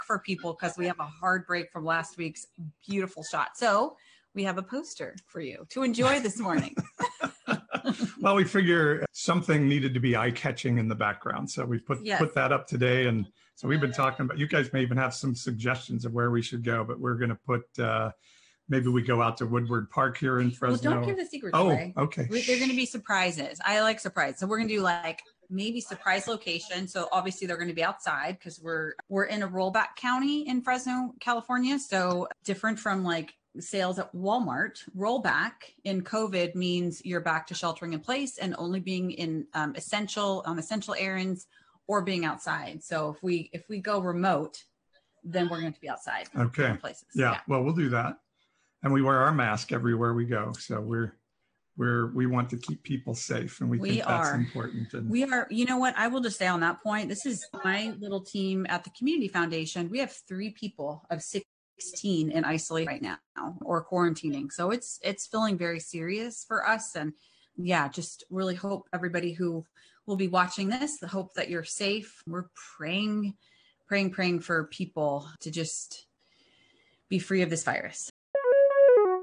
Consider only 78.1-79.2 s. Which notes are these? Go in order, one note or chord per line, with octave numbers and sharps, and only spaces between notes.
C#5
B4
C#5
C#5
B4
G#4
F#4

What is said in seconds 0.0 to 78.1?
for people because we have a hard break from last week's beautiful shot. So we have a poster for you to enjoy this morning. Well, we figure something needed to be eye catching in the background, so we put Yes. put that up today. And so we've been talking about. You guys may even have some suggestions of where we should go, but we're going to put. Uh, maybe we go out to Woodward Park here in well, Fresno. don't give the secrets oh, away. okay. We- They're going to be surprises. I like surprise. So we're going to do like maybe surprise location. So obviously they're going to be outside because we're we're in a rollback county in Fresno, California. So different from like sales at Walmart. Rollback in COVID means you're back to sheltering in place and only being in um, essential on essential errands or being outside. So if we if we go remote, then we're going to be outside. Okay. places. Yeah, well, we'll do that, and we wear our mask everywhere we go. So we're we're we want to keep people safe, and we, We think that's are. important. And We are, you know what? I will just say on that point, this is my little team at the Community Foundation. We have three people of 16 in isolate right now or quarantining. So it's it's feeling very serious for us. And yeah, just really hope everybody who will be watching this, the hope that you're safe. We're praying, praying, praying for people to just be free of this virus.